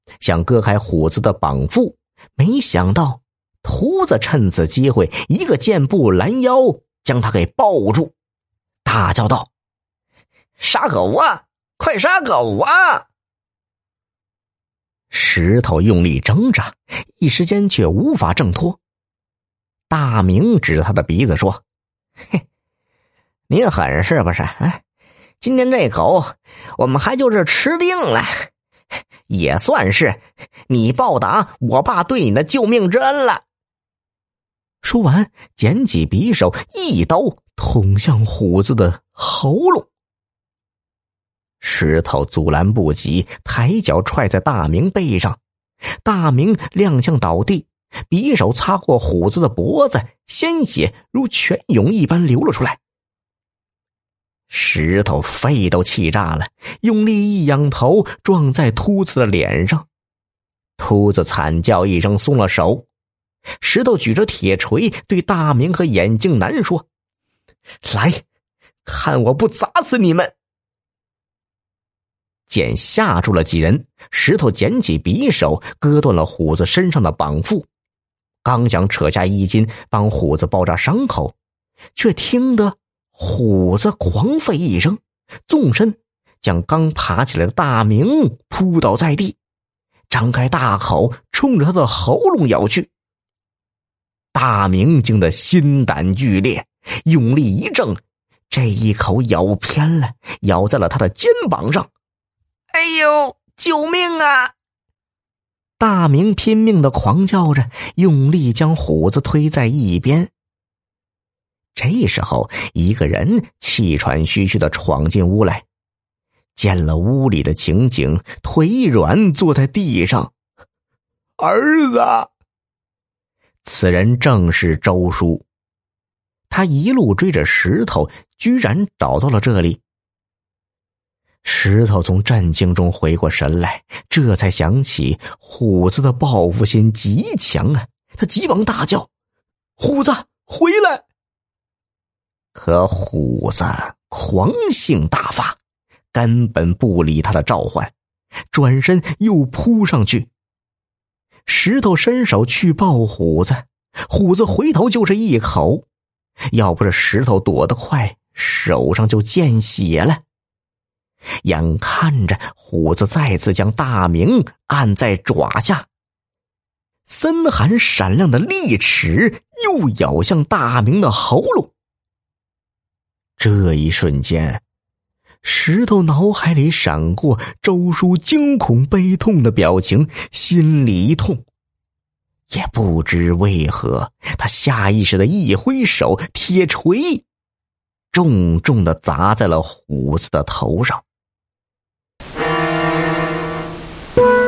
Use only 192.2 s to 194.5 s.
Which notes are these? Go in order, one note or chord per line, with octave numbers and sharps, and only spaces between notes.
D#3 E3 F4
A3 B4